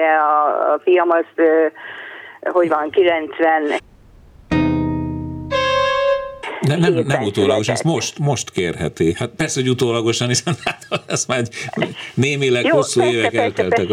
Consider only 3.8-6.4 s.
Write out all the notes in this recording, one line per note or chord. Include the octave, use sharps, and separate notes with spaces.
E2 C3 D#4
C5 C#5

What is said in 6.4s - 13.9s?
De nem, nem utólagos, ezt most, most kérheti. Hát persze, hogy utólagosan, hiszen hát ez már némileg Jó, hosszú persze, évek persze, elteltek persze.